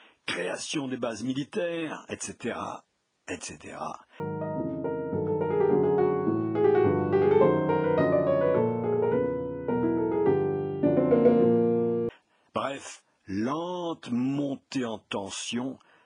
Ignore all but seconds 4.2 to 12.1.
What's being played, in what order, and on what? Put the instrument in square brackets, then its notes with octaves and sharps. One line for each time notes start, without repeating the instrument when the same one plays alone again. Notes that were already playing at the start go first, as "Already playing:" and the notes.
Already playing: [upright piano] G#2 D#3 F#3 A#4
D#5
F2 C#3 E3
A#4
G2 D#3 F#3 A4
A4
A#4
G#4
G4
F#2 D3 F#3 G#4
G#4
F#4
A2 E3
G#4
G4
F#4
G2 D3 F3
G4
G#4
A4
F#2 D#3 F#3 C5
A#4
B4
F#2 D3 F3 D#5
D5
C#5
B4
A#2 F3 A4
G#4
A4
A#4
E2 C#3 F3 B4
E2 B2 F#3 A#4
E4
A4
G#4
G2 D3 F3 G4
F#2 D3 F3 D4
C4
A#3
A#3
A#2 F3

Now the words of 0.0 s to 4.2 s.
création des bases militaires, etc., etc.